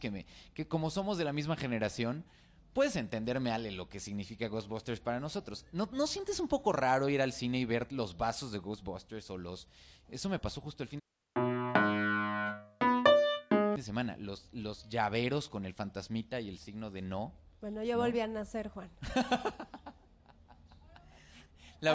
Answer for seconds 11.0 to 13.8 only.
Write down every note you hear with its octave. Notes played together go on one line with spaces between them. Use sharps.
B2
G#2
B3
D5
G#3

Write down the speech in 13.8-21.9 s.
de semana, los, los llaveros con el fantasmita y el signo de no. Bueno, yo volví a nacer, Juan. La